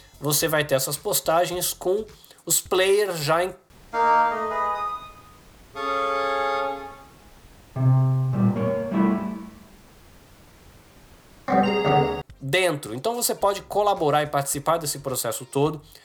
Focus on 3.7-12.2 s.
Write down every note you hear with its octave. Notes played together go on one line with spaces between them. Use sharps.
A#3 D#4 F5
A3 D#5
G#4 B4 D#5
D#6
C#4 G#4 A4 F5 C#6 D#6
C3
A#2 G3
A#3 C#5
G3 A3 E4 A4
G3 B3 C4
G#4 A#5 F7
D#2 D3 B3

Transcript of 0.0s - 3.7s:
você vai ter essas postagens com os players já